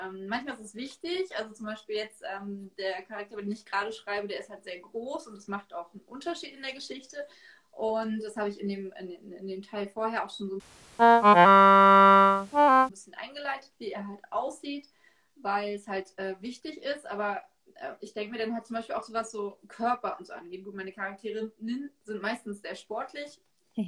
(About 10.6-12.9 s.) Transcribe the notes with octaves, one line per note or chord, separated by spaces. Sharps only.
A#3
G#3
F3
G3
D4
C4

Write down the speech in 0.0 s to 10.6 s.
Ähm, manchmal ist es wichtig, also zum Beispiel jetzt ähm, der Charakter, den ich gerade schreibe, der ist halt sehr groß und das macht auch einen Unterschied in der Geschichte. Und das habe ich in dem, in, in, dem Teil vorher auch schon so ein